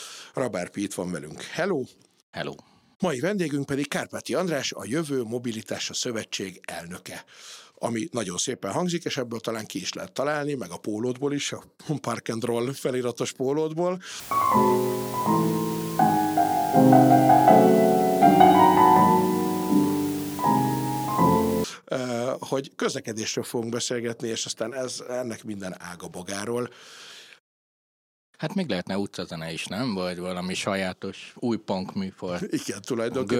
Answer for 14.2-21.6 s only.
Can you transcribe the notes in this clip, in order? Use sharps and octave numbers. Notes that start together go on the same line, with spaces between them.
C#6
C6
B2 G#3 C4 A5 B5
B5
G#2 E3 A3 A#5 C6
G#2 D#3 G#3 F#5 G#5
F5 G5
C3 D#3 G#3 C4 F5 G5
E5 F#5
F5 G5
F#5 G#5
C#3 F#3 A3 C4 E5 F#5
G2 D#3 F#3 F5 G5
F#5 G#5
B5
G#5 A#5
A5 B5
G#2 D#3 F#3 A#3 A5 B5
G2 D3 G3
B5
C3 D#3 G#3 G#5 A#5
C6
F2 C#3 F3 A3 C4 A5 B5